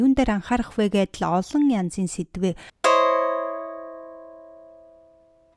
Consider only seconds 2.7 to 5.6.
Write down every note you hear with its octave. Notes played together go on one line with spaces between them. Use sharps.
E4 C5 C#5 D#5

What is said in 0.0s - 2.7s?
Юун дээр анхаарах вэ гэдэл олон янзын сэдвээ